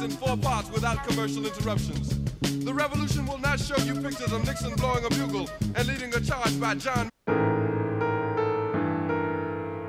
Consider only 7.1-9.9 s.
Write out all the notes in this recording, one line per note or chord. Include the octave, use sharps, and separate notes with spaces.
A1 G#2 E3 A3 A#4
A#4
A4
G2 E3 A3
A#4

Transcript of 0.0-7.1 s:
in four parts without commercial interruptions. The revolution will not show you pictures of Nixon blowing a bugle and leading a charge by John